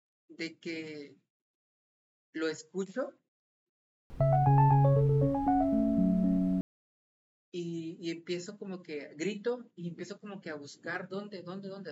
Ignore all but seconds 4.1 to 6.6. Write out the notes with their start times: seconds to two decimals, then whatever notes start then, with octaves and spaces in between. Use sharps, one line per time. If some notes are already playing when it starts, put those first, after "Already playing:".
4.20 C#3 E5
4.33 F#5
4.46 C#3 G#5
4.58 A5
4.71 C#3 G#5
4.85 C#5
4.96 C#3 A4
5.09 A4
5.21 C#4 C#5
5.35 G#5
5.47 C#4 F#5
5.61 E5
5.73 A3
5.98 F#3
6.24 C#4